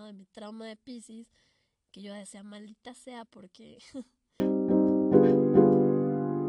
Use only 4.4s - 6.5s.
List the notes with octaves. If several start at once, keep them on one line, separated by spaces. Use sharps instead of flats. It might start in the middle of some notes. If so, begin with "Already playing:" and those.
Already playing: G3 C4 D#4
G3 C4 D#4
D3 G3 B3 F4 G#4
D3 G3 B3 F4 G#4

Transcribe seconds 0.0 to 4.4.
De mi trauma de Pisces, que yo decía, maldita sea, porque,